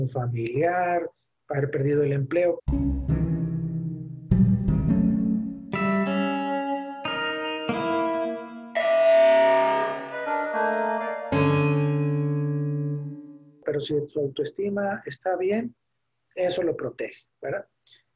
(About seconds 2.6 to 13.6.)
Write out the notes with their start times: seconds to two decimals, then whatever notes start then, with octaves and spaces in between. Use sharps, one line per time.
2.68 C2 C#4
3.08 C3 D#3 E3
4.31 A#2 F#3 G3
4.68 D1 G#1 C3 D#3
4.88 F#3 A3 C#4
5.73 G3 E5
6.07 C#4
7.05 D#4 A#4
7.69 A#3 E4
8.77 C#3 E5
10.12 B4 D#5
10.26 D4 A#4
10.53 A3 A#3
11.00 D5 F5
11.32 D3 C#4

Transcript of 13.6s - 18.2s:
pero si su autoestima está bien, eso lo protege, ¿verdad?